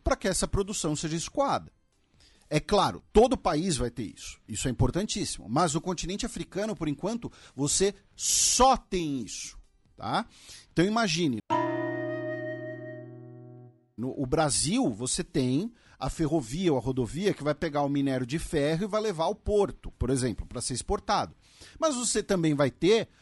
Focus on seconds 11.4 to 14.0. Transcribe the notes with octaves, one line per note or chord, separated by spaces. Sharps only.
B2 D4 E4 F4 D#5 A#5 B5